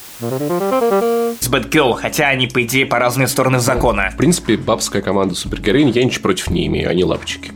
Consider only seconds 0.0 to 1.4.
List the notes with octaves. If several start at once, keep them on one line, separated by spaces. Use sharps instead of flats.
A#2
C3
D3
F3
G3
C4
A#3
G3
A#3